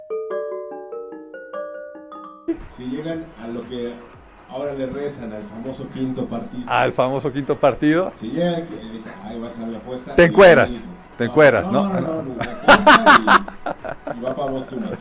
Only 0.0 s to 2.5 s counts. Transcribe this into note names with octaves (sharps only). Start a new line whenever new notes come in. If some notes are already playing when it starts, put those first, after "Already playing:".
Already playing: D#5
A4
F#4 D5 D6
F#4
D4
A#4
D#4
C5
C5 D5 D6
C5
D#4
D#4 D#6
D6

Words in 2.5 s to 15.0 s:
Si llegan a lo que ahora le rezan al famoso quinto partido. Al famoso quinto partido. Si llegan, que dice, ahí va a estar la apuesta. Te encueras, te encueras, ¿no? No, no, no, no, y, y va para vos tú.